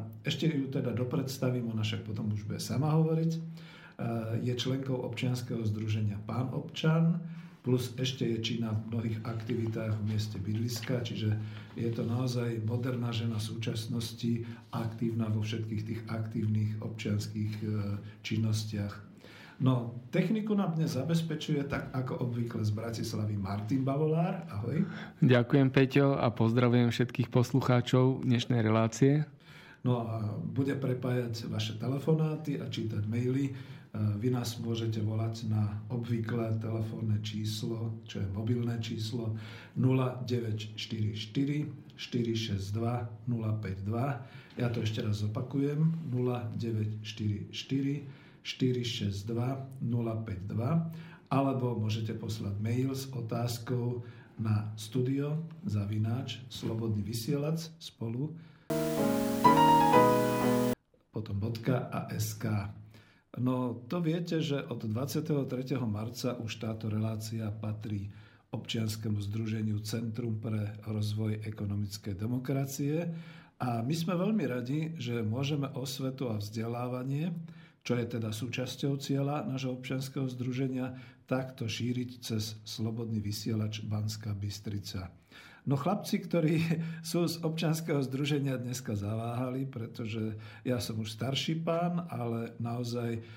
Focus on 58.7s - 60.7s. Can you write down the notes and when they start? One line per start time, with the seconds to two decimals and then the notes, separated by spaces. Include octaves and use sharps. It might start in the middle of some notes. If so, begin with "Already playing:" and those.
Already playing: D#3 A#3 E4
58.97 A#2 G#3 C#4
59.44 D#3 A#3 C#4 B5
59.57 A#5
59.68 A#5
59.80 G#5
59.92 B2 G#3 D#4 B4
60.41 B2 G#3 B3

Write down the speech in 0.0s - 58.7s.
ešte ju teda dopredstavím, ona však potom už bude sama hovoriť. Je členkou občianskeho združenia Pán občan plus ešte je činná v mnohých aktivitách v mieste bydliska, čiže je to naozaj moderná žena súčasnosti, aktívna vo všetkých tých aktívnych občianských e, činnostiach. No, techniku nám dnes zabezpečuje tak ako obvykle z Bratislavy Martin Bavolár. Ahoj. Ďakujem Peťo a pozdravujem všetkých poslucháčov dnešnej relácie. No a bude prepájať vaše telefonáty a čítať maily E, vy nás môžete volať na obvyklé telefónne číslo, čo je mobilné číslo 0944 462 052. Ja to ešte raz opakujem 0944 462 052 alebo môžete poslať mail s otázkou na studio zavináč slobodný vysielač spolu